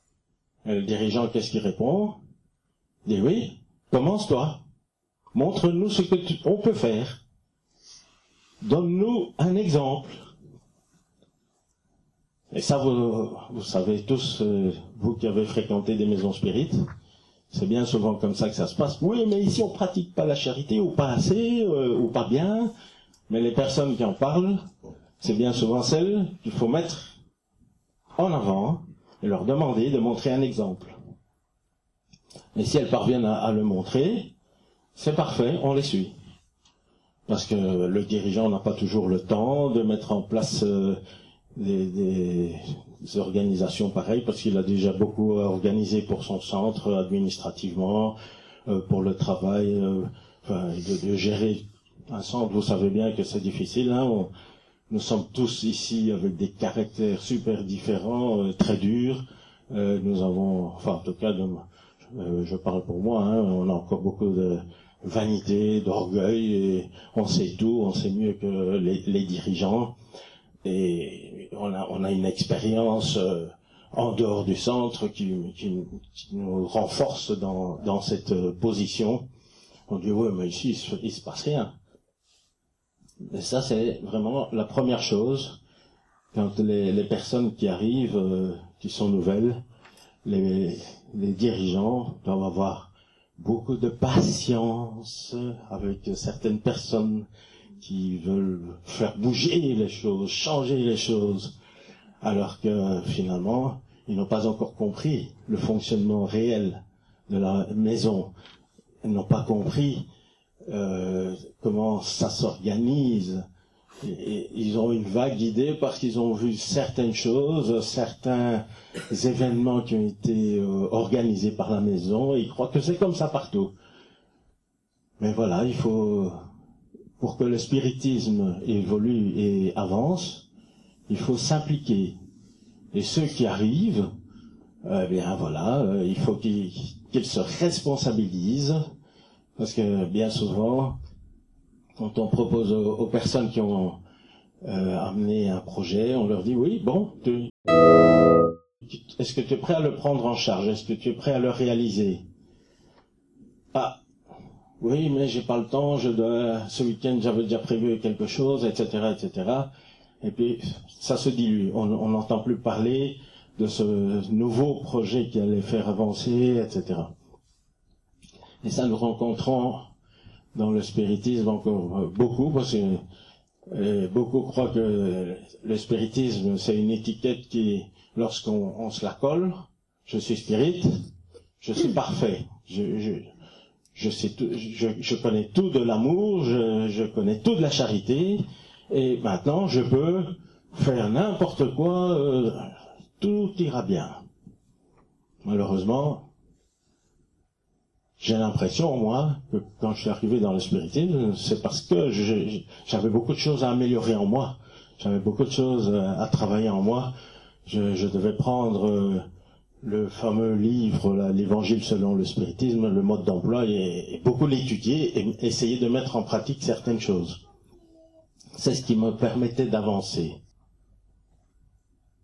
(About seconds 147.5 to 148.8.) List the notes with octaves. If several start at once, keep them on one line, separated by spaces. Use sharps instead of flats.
E2 G#2 B4 E5 D#6